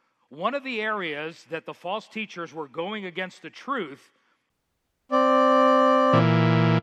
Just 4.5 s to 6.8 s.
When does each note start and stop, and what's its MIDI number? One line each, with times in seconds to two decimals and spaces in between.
5.12 6.18 60
5.12 6.18 74
6.13 6.78 46
6.13 6.78 52